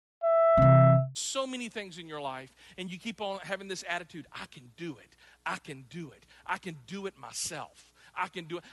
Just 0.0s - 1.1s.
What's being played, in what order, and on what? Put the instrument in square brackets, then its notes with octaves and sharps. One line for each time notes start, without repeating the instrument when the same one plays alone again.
[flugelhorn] E5
[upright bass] C3 E3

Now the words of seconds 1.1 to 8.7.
so many things in your life, and you keep on having this attitude I can do it, I can do it, I can do it myself, I can do it.